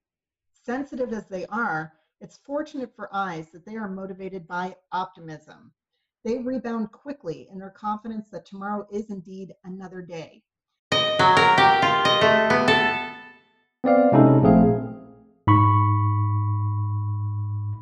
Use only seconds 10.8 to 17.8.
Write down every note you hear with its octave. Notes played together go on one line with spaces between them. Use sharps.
D#5
F#3
A#4
G4
F4
D#5
A3
B3
A4
B3 C4 D5 F5
C3 G#3 C#4 D#4 E4 A4
A#1 A3 C4 G#4 F5
G#2 B5 C#6